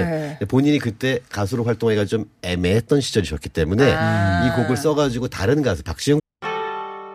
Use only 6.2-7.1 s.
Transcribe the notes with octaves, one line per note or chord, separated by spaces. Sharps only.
G3 F#4 A4 D#5